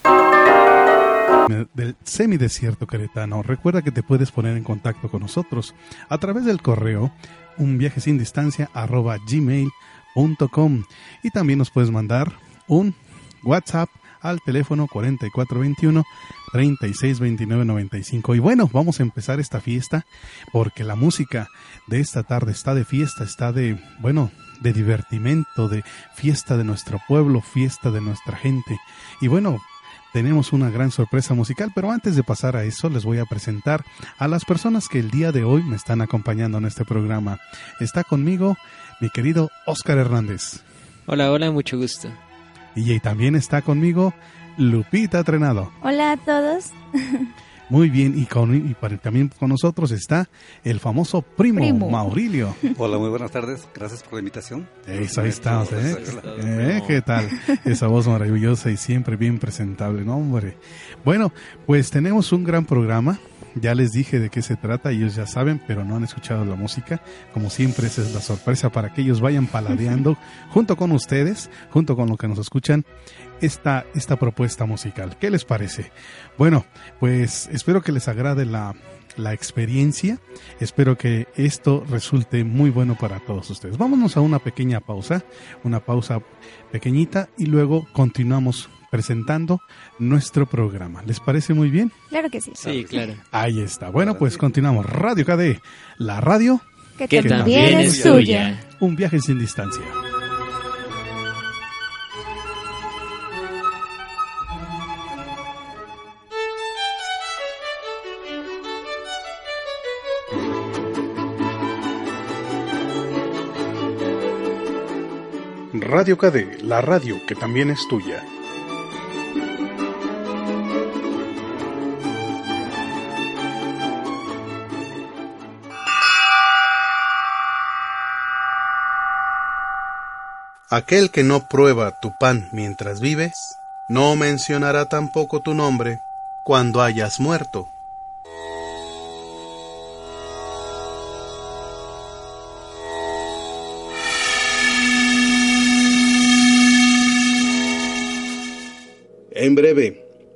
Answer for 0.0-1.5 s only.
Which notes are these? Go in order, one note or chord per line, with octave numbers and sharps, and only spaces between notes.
F#3 C4 D#4 C5
C5
D5
G3 A#3 D4 D#5
F#5
A3 D4 D#5
F#3 C4 D#4